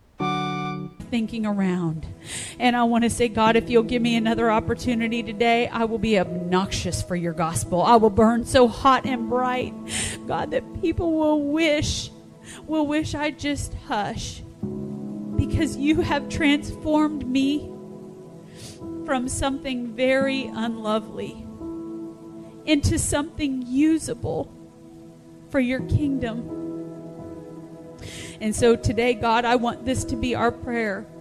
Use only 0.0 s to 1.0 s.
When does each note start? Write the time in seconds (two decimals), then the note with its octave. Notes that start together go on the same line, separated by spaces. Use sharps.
0.20 D3 F#3 F#5 D6